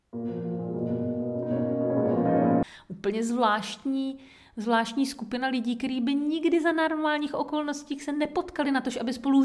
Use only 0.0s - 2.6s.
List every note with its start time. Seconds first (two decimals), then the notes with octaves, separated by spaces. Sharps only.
0.13 A#2 A#3
0.28 F3
0.44 F3
0.59 A#2
0.67 G#3
0.74 B2 A#3
0.90 B2
1.04 B2
1.20 B2
1.35 B2 C#4
1.42 D#4
1.50 B2 A#3 C#4
1.65 B2
1.81 B2
1.90 C#4
1.96 A#2 G#3 B3
2.05 A#3 C#4
2.11 F3
2.16 F4
2.25 F3 D#4
2.36 C#4
2.41 A#2 B3 D#4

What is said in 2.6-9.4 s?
Úplně zvláštní, zvláštní skupina lidí, kteří by nikdy za normálních okolností se nepotkali na to, aby spolu